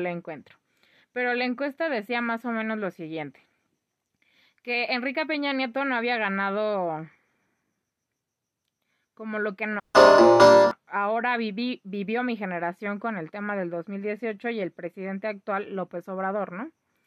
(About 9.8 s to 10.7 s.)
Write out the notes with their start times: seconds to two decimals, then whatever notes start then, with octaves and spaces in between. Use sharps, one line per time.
9.95 C3 D#3 G#3 D4
10.18 A#2
10.40 G3 A#3 D4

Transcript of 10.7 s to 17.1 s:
ahora viví, vivió mi generación con el tema del 2018 y el presidente actual López Obrador, ¿no?